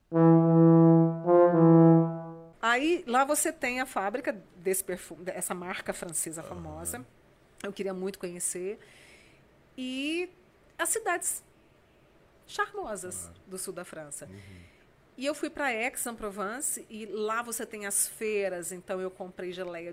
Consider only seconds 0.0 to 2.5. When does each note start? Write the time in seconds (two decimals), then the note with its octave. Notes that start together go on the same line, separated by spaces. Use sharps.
0.14 E3
0.41 E3
1.25 F3
1.53 E3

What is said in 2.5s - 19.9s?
Aí lá você tem a fábrica desse perfume, dessa marca francesa famosa. Eu queria muito conhecer. E as cidades charmosas do sul da França. E eu fui para Aix-en-Provence e lá você tem as feiras, então eu comprei geleia